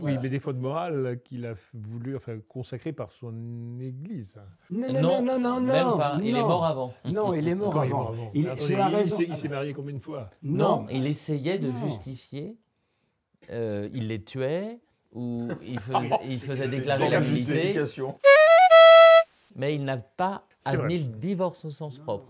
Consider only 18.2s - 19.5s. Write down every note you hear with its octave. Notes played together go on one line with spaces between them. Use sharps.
C#5
D#5
E5
F#5
E5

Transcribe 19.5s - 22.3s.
mais il n'a pas admis le divorce au sens propre.